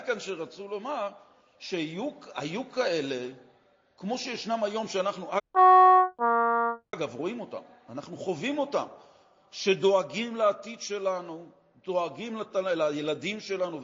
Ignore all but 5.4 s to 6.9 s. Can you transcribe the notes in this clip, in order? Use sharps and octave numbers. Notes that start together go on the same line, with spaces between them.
F#4
A#3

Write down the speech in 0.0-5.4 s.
כאן שרצו לומר, שהיו כאלה, כמו שישנם היום, שאנחנו,